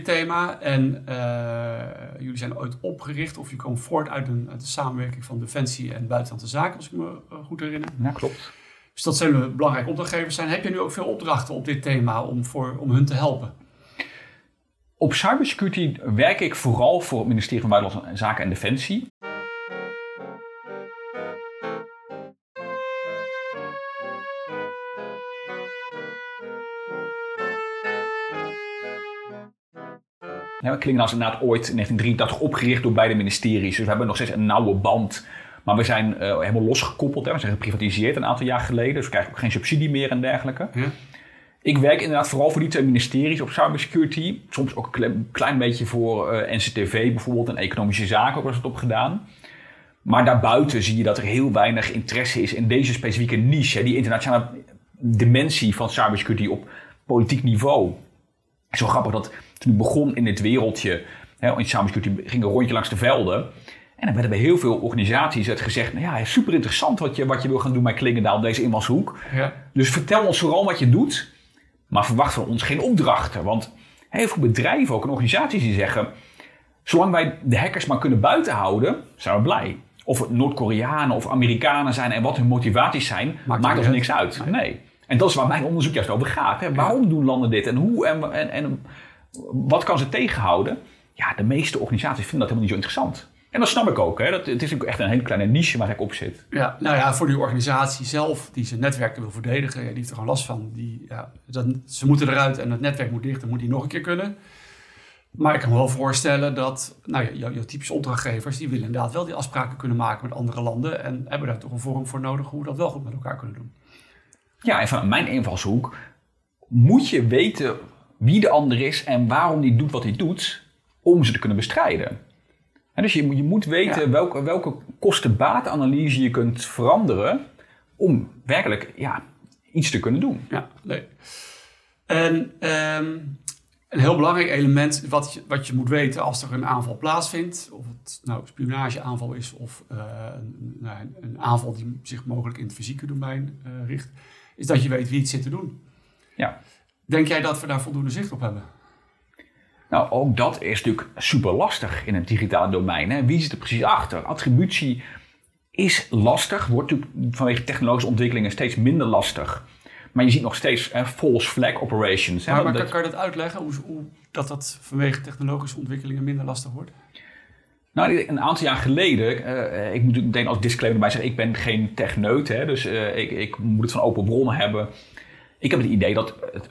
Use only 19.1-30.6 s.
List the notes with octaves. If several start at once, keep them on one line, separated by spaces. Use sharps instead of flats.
G#2 D#3 G3 A#4
D3 F#3 A3 C4 A#4
C#3 F#3 A3 C4 A#4
D3 G3 B3
G#2 F3 G#3 B3
C3 E3 A3 C4
G#2 D#3 G3 C4
A#2 F3 A3 C4 C5
A2 E3 G#3
F#2 D3 G3 A#3 C#5
A#2 G3 C4
G#2 D#3 G#3 B3 B4
C3 F3 G#3
D3 F#3 B3
C3 D#3 G3 A#3 B4
B2 G#3 B3 A#4
C3 D#3 F#3 A3 C4
A#2 F#3 A3 C4 A4
B2 G#3 B3 A4
F#2 D#3 G#3 C4 G#4
B2 G#3 B3
B2 G#3 B3
C3 E3 G#3 B3
F#2 D3 F3 A4